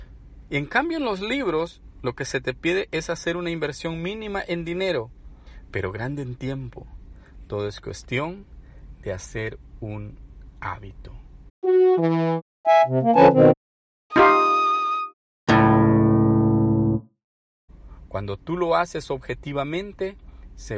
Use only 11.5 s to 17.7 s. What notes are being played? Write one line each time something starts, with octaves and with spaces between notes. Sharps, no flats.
F#4
E3
E5 G#5
C3
A#3
D3 F3 C#4 B4 G#5 A5
B2 D#3 C4
D#4 F4 G4 D#6
C#2 A2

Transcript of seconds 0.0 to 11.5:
En cambio en los libros lo que se te pide es hacer una inversión mínima en dinero, pero grande en tiempo. Todo es cuestión de hacer un hábito.